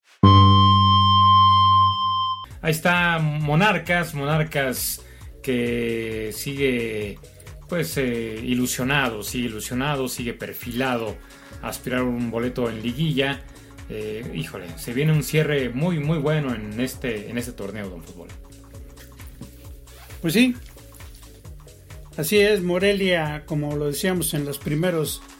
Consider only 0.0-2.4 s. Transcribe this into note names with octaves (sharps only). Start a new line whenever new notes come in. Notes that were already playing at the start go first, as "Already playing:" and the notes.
G2 C6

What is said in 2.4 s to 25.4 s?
Ahí está Monarcas, Monarcas que sigue pues eh, ilusionado, sigue ilusionado, sigue perfilado a aspirar un boleto en liguilla eh, híjole, se viene un cierre muy, muy bueno en este, en este torneo, Don Fútbol. Pues sí, así es, Morelia, como lo decíamos en los primeros